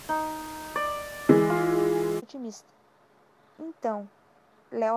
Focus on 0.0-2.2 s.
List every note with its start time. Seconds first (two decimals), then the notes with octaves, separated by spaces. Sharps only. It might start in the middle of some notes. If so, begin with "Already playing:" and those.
0.09 D#4
0.76 D5
1.29 E3 G#3
1.50 F4